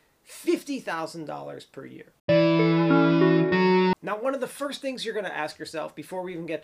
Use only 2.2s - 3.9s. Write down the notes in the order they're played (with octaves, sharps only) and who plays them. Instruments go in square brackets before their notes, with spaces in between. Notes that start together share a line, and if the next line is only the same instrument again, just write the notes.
[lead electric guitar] E3 [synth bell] D5
[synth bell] A4
C#4
F#4
[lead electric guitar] F#3 [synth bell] F#4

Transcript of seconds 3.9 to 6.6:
Now, one of the first things you're going to ask yourself before we even get